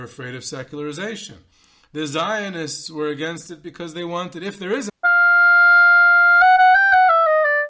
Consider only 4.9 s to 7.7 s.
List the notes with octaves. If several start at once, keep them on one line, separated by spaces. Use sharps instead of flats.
F5
F#5
F#5
G5
F#5
E5
D#5
D5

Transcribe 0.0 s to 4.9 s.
were afraid of secularization. The Zionists were against it because they wanted, if there is